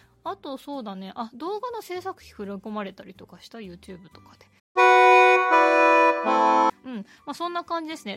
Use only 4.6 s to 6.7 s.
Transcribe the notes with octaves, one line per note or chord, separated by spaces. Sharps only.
F#4 B4 F#5
E4 B4 D5
A3 C4 E4 A4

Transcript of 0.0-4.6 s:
あとそうだね、あ、動画の制作費振り込まれたりとかした？YouTube とかで。